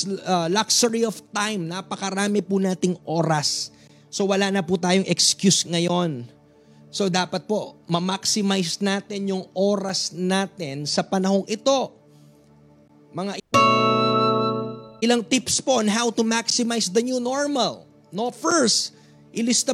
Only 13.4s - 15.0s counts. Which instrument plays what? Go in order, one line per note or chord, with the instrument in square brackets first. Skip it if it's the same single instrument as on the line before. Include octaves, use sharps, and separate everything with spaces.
[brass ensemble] B2 D#3 A3 [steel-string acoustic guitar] C#5 [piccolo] E6